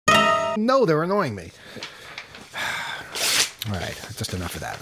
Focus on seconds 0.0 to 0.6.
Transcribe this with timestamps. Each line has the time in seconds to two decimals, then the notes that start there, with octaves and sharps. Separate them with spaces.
0.08 D#5
0.11 E5
0.14 A#5